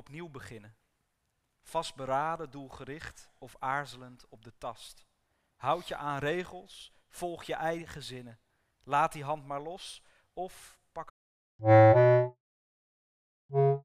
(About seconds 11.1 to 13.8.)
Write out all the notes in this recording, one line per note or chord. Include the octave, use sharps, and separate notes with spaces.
A2
B2
C#3